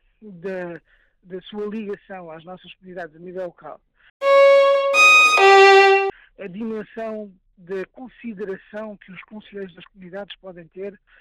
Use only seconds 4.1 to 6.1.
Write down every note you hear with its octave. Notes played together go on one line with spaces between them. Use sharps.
C#5
D#6
G4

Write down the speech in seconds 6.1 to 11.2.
a dimensão da consideração que os conselheiros das comunidades podem ter